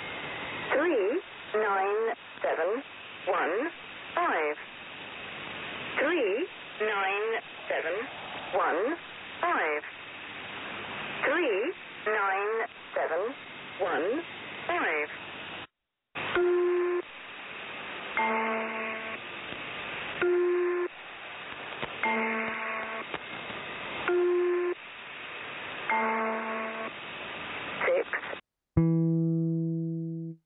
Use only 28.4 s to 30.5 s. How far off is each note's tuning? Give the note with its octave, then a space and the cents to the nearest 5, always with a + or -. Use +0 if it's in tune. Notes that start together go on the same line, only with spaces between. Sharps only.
E3 -5